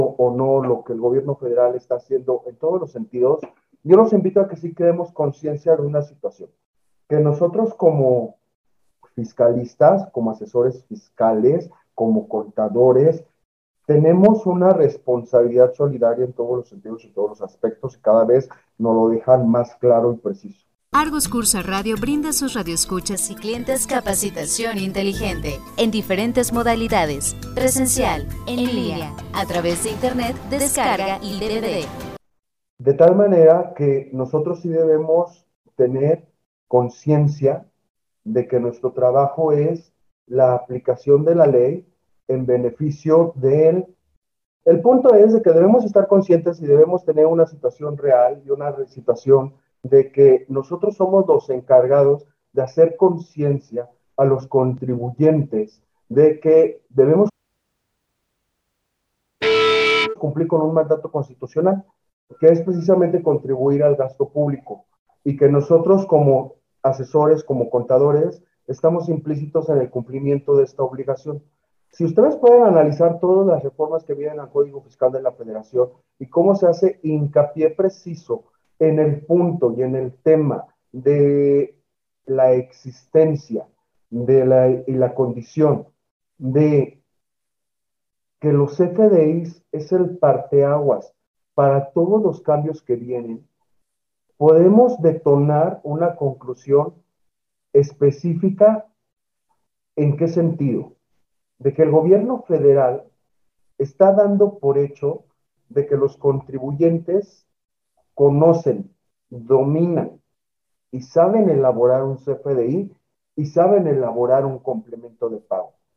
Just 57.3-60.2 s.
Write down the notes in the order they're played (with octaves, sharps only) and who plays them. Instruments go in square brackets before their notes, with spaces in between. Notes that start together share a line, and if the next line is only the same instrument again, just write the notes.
[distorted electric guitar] D2 E4 [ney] A4